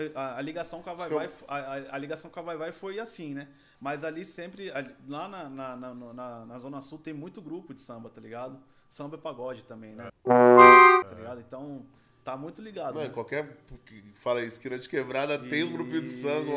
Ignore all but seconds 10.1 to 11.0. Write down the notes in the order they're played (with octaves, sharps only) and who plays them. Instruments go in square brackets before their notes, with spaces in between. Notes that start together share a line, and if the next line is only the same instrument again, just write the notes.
[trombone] B2 [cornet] F#4
[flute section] G4 D#6 [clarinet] C6